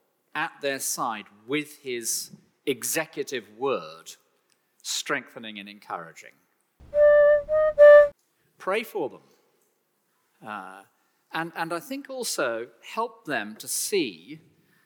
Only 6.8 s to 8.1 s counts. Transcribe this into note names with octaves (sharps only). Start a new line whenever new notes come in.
D5
D#5
D5